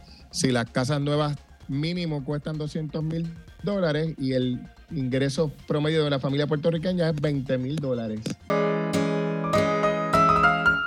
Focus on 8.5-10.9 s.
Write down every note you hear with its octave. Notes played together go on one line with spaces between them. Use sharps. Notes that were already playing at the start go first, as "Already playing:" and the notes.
Already playing: E3 G#3 C#4 D5 D6
E3 G#3 C#4
D6
E3 G#3 C#4 D#5 D#6
D#5 D#6
E3 G#3 C#4 E5 E6
D#6
E6
F5 F6
F6